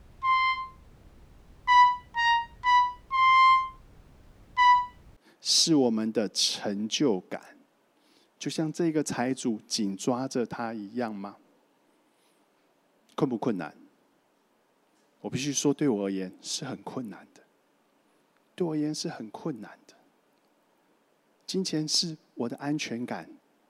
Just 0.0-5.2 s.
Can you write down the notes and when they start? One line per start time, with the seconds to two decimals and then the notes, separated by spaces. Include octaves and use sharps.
0.24 C6
1.68 B5
2.17 A#5
2.65 B5
3.13 C6
4.58 B5